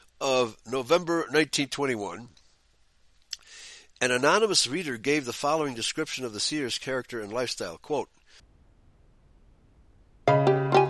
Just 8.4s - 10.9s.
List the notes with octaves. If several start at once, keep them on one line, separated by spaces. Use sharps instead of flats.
C#3 D#5 F5 B5
G4
F4 G4 G#5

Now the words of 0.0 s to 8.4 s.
of November 1921, an anonymous reader gave the following description of the seer's character and lifestyle. Quote,